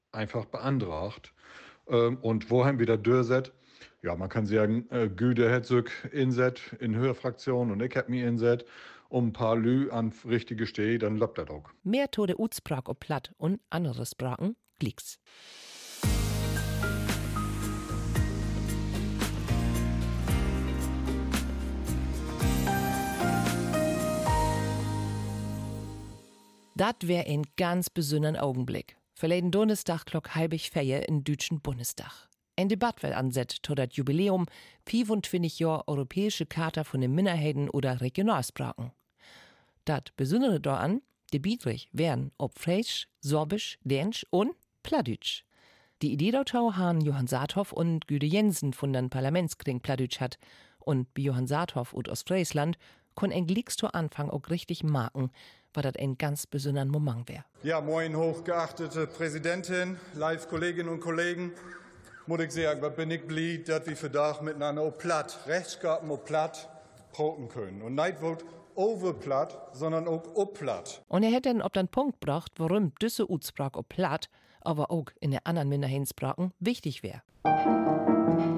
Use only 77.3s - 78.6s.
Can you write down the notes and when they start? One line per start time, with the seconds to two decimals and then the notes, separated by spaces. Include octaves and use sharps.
77.45 D#3 G5
77.65 A#3 E4
77.86 D#3
78.07 A#3 E4
78.28 E3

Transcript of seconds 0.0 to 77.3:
einfach beantragt. Ähm, und wo haben wir das durchgesetzt? Ja, man kann sagen, äh, Güde Hetzog inset in Hörfraktion und mich inset um ein paar Lü an richtige Steh, dann läuft das auch. Mehr Tode Utsprach ob Platt und andere Sprachen, Glicks. Dat wär ein ganz besonderen Augenblick. Verleden Donnerstag klock halbig Feier in Dütschen Bundestag. Ein Debatt wird ansetzt to dat Jubiläum 25 Jahr Europäische Charta von den Minderheiten oder Regionalsprachen. Dat Besondere daran, de Bietrich wären ob Fraisch, Sorbisch, Dänisch und Pladütsch. Die Idee dautau han Johann Saathoff und Güde Jensen von den Parlamentskring Pladütsch hat und bi Johann Saathoff ut Ostfriesland kon ein Glicks Anfang auch richtig marken, war das ein ganz besonderen Moment wär. Ja, moin, hochgeachtete Präsidentin, Live-Kolleginnen und Kollegen muss ich sagen, was bin ich blieb, dass wir für Dach miteinander auch platt, Rechtsgaben auch platt proten können. Und nicht wird overplatt, sondern auch opplatt. Und er hätte dann ob dann Punkt gebracht, warum diese Utsprach ob platt, aber auch in der anderen Minderheitensprachen wichtig wäre.